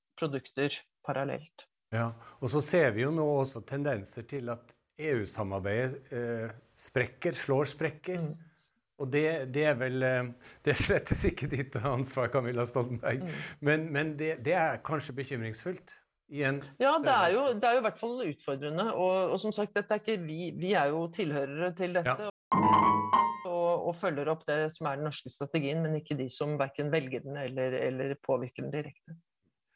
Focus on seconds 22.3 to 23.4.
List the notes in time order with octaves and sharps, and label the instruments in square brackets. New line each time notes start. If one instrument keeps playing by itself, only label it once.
[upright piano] G#2 E3 A3 A#5 C6
A5 B5
A#5 C6
B5 C#6
A#5 C6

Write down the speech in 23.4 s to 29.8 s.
og, og, følger opp det som er den norske strategien, men ikke de som verken velger den eller, eller påvirker den direkte.